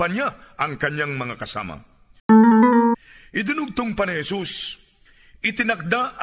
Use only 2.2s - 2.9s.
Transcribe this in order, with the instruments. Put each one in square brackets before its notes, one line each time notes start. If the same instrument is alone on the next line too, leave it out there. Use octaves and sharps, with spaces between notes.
[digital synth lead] A3
A#3
A3
B3
A#3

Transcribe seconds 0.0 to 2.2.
pa niya ang kanyang mga kasama.